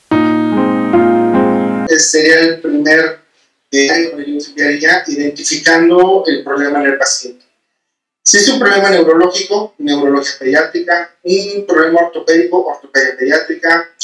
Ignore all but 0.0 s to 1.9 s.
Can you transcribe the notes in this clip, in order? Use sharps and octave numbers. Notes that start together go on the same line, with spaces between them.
A#2 D#4
G#3
C4
A#2 F4
G#3 C4